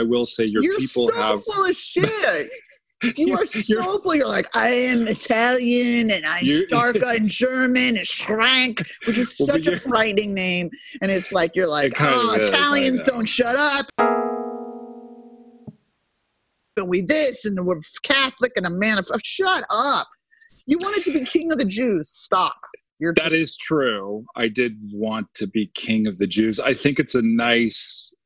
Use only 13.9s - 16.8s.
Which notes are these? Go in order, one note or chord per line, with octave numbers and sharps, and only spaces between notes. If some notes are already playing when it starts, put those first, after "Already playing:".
A#3 B3 G#4 A#4 E5 F5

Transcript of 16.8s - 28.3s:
and we this and we're Catholic and a man of. Shut up. You wanted to be king of the Jews. Stop. You're That is true. I did want to be king of the Jews. I think it's a nice.